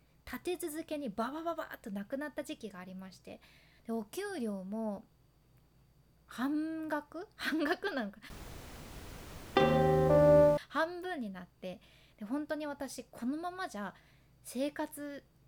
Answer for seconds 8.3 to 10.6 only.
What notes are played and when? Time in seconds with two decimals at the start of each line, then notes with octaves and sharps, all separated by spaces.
9.57 D#2 C4 G4
10.09 D4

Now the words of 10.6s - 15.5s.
半分になってで本当に私このままじゃ生活